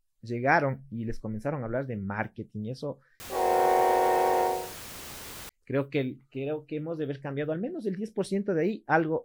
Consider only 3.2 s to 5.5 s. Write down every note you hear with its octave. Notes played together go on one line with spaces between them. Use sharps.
E2 C4 F#4 A#4